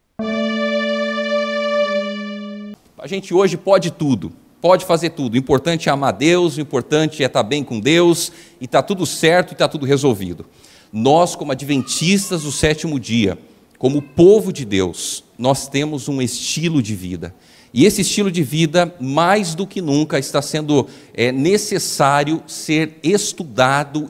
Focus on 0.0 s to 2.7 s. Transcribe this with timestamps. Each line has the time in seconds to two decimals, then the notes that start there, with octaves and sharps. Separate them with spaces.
0.19 A3 D5
1.82 G#3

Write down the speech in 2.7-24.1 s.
a gente hoje pode tudo, pode fazer tudo. O importante é amar Deus, o importante é estar bem com Deus, e está tudo certo e está tudo resolvido. Nós, como adventistas do sétimo dia, como povo de Deus, nós temos um estilo de vida. E esse estilo de vida, mais do que nunca, está sendo é, necessário ser estudado